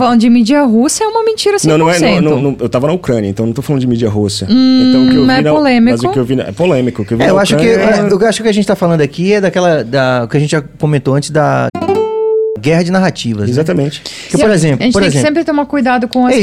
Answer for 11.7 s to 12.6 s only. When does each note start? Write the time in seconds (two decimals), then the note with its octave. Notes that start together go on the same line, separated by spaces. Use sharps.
11.75 F4
11.81 E4
11.88 G4
11.95 A4